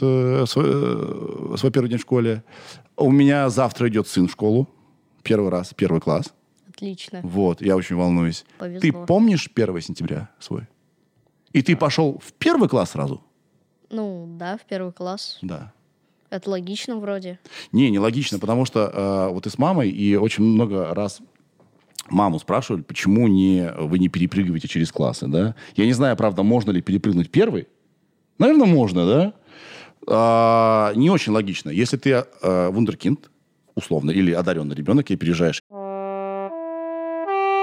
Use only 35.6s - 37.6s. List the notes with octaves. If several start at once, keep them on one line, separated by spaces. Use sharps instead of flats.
G3
E4
G4